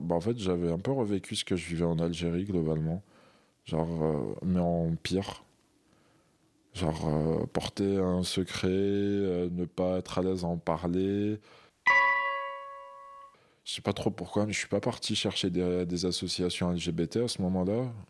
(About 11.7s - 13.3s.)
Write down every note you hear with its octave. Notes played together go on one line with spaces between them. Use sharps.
C#5 B5